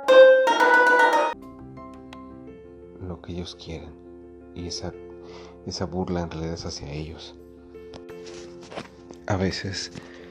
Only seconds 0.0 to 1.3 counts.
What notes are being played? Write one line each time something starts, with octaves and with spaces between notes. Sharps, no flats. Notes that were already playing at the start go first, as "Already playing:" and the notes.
Already playing: C#4
C5
A#4
B4
B4
B4
A#4
D#5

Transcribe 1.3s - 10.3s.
lo que ellos quieren. Y esa, esa burla en realidad es hacia ellos. A veces